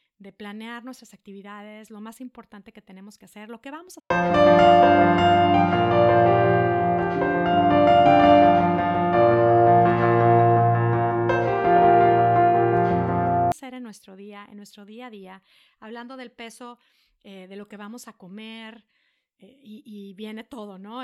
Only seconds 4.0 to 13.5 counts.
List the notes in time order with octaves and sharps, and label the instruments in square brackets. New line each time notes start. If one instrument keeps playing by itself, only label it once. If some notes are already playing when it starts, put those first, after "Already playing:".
[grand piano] F3 C5
G2 D5
F3
F5
F3
G2 C5
F3
G2 F5
G2
F3 G5
A#2 F5
F3 D5
F3 C5
A#2 G4
F3
A#2
F3
F3 G4
D3
C5
F3
F5
G2
D3 D5
D3 F5
D3 G5
D5
G2 F5
F3
F3
F3
F3
A#2 D5
A#2
A#2
F3
A#2
A#2
A#2
A#2
A#2
A#2
A#2
A#2
A#2 C5
A#2 G4
F3 F4
A#4
A#2 G4
A#2 F4
A#2
A#2 F4
A#2 G4
F3
F2
F3
F3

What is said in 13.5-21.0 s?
hacer en nuestro día, en nuestro día a día, hablando del peso, eh, de lo que vamos a comer, eh, y, viene todo, ¿no?